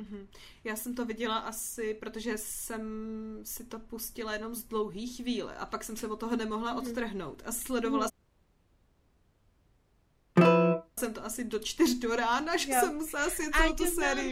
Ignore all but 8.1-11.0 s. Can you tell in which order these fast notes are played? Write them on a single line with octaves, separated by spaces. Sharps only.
F3 E4 B4